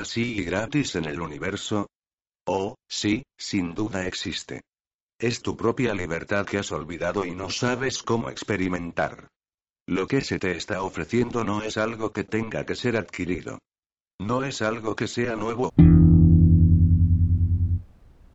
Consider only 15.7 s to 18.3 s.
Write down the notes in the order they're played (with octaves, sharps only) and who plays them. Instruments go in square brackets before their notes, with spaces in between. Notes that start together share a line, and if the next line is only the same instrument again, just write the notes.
[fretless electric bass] F#1 E2 E3 D4